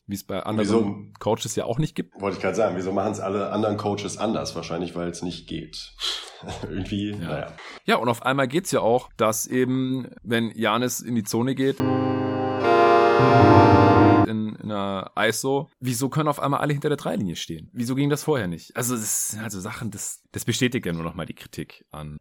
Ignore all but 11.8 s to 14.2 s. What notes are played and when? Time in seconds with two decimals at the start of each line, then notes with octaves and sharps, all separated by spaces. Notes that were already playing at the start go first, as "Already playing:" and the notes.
Already playing: G#2 C3 G#3 C4 G4
12.60 G3 A#3 F4 G#4
13.19 C3
13.29 A#2
13.40 G#2
13.50 G2
13.73 G2
13.96 G#2